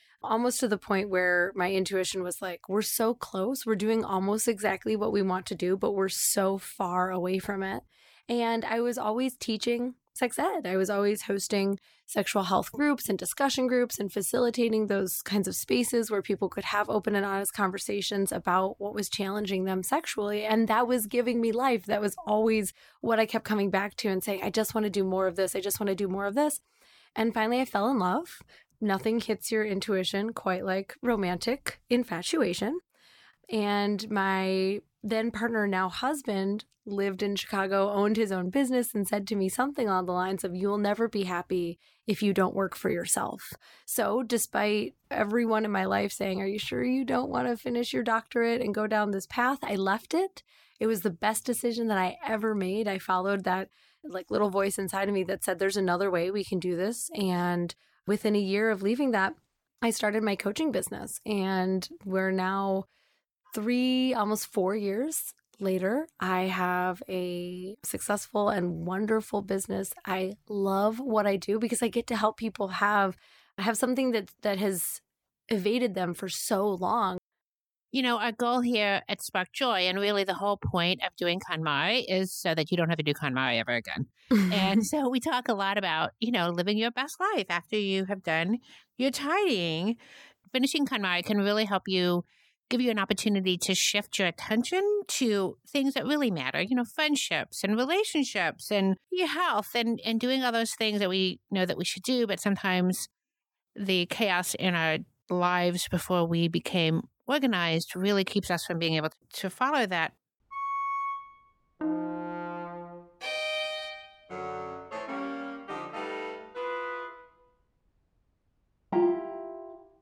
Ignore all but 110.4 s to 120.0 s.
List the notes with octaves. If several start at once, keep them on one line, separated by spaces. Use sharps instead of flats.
C#6
F3 D#4
D#5 G5
F#2 D3 F#3
E3 A3 G#4 A4 C5 C#5
G3 A#3 C#4
D3 F3 D#4 G4
G3 A3 D#4 A4 B4 F5
E4 F4 G#4 B4
E4 F4 G4 A#5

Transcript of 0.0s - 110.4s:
almost to the point where my intuition was like, we're so close. We're doing almost exactly what we want to do, but we're so far away from it. And I was always teaching sex ed. I was always hosting sexual health groups and discussion groups and facilitating those kinds of spaces where people could have open and honest conversations about what was challenging them sexually. And that was giving me life. That was always what I kept coming back to and saying, I just want to do more of this. I just want to do more of this. And finally, I fell in love. Nothing hits your intuition quite like romantic infatuation. And my then partner, now husband, lived in Chicago, owned his own business, and said to me something along the lines of, You will never be happy if you don't work for yourself. So, despite everyone in my life saying, Are you sure you don't want to finish your doctorate and go down this path? I left it. It was the best decision that I ever made. I followed that like little voice inside of me that said, There's another way we can do this. And within a year of leaving that, I started my coaching business, and we're now three, almost four years later. I have a successful and wonderful business. I love what I do because I get to help people have have something that that has evaded them for so long. You know, our goal here at Spark Joy, and really the whole point of doing KonMari is so that you don't have to do KonMari ever again. and so we talk a lot about, you know, living your best life after you have done your tidying. Finishing KonMari can really help you give you an opportunity to shift your attention to things that really matter, you know, friendships and relationships and your health and, and doing all those things that we know that we should do, but sometimes the chaos in our lives before we became organized really keeps us from being able to follow that.